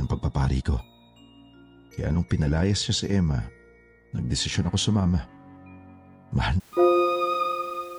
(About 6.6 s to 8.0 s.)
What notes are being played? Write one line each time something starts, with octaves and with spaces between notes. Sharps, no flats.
F4 C5 F5 D#6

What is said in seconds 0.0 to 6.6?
ng pagpapari ko. Kaya nung pinalayas siya si Emma, nagdesisyon ako sumama. Mahal